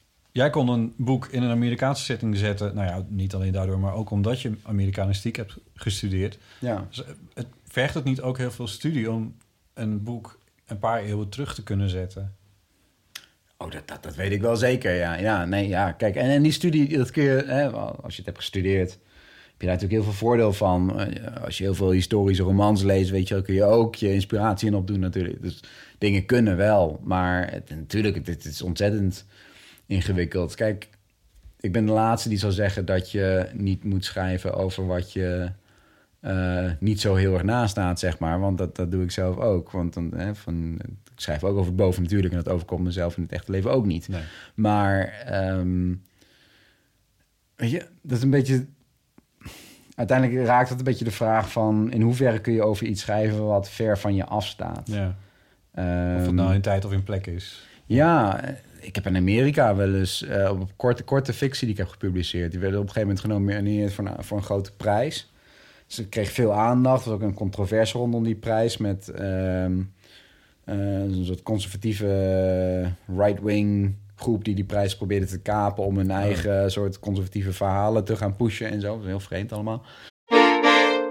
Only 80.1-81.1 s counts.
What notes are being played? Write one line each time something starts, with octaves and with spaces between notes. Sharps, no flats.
A#3 D4 F4 A4 A#4
A#3 D4 A4 C5